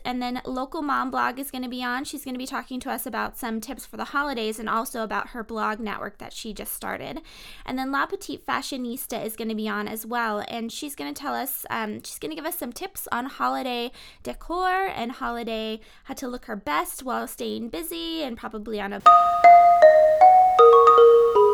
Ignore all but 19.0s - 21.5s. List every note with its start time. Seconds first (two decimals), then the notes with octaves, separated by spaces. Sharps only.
19.06 F5 D#6
19.44 F5
19.82 D#5
20.21 F#5
20.59 A#4 D#6
20.73 C#6
20.87 D#6
20.98 A#4
21.35 G#4 B5